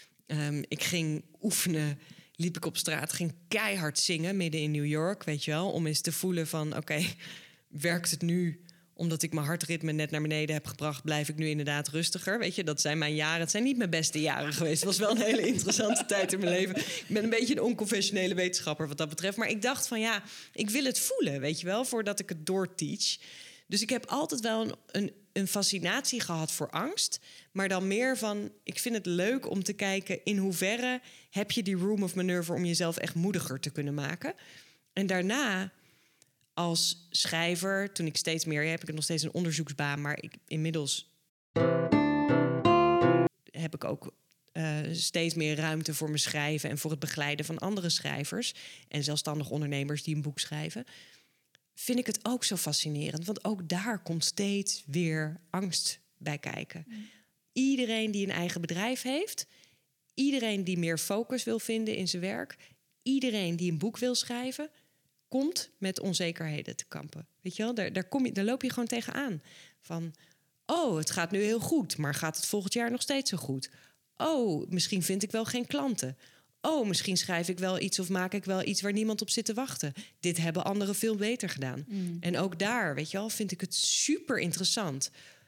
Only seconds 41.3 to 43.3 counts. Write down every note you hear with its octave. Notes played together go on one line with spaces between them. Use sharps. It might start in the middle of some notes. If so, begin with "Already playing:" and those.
C3 E3
D2 D4
C3 E3
D2 F4
C3 E3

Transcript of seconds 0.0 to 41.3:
ehm, ik ging oefenen, liep ik op straat, ging keihard zingen midden in New York, weet je wel, om eens te voelen van oké, werkt het nu? Omdat ik mijn hartritme net naar beneden heb gebracht, blijf ik nu inderdaad rustiger. Weet je, dat zijn mijn jaren. Het zijn niet mijn beste jaren geweest. Het was wel een hele interessante tijd in mijn leven. Ik ben een beetje een onconventionele wetenschapper wat dat betreft. Maar ik dacht van ja, ik wil het voelen, weet je wel, voordat ik het doorteach. Dus ik heb altijd wel een, een, een fascinatie gehad voor angst. Maar dan meer van, ik vind het leuk om te kijken in hoeverre heb je die room of manoeuvre om jezelf echt moediger te kunnen maken. En daarna als schrijver, toen ik steeds meer heb ik nog steeds een onderzoeksbaan, maar ik, inmiddels